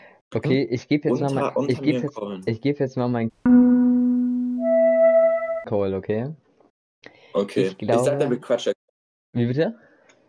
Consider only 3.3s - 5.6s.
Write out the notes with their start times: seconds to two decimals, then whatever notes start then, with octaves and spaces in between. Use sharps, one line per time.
3.46 B3
4.59 E5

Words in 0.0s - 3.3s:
Okay, ich gebe jetzt Unter, mal mein, ich und jetzt, ich gebe jetzt mal meinen